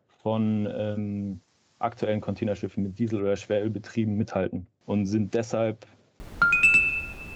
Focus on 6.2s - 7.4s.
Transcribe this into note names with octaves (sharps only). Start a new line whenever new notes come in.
F6
D#7
E7
E7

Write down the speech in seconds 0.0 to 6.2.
von ähm, aktuellen Containerschiffen mit Diesel- oder Schwerölbetrieben mithalten und sind deshalb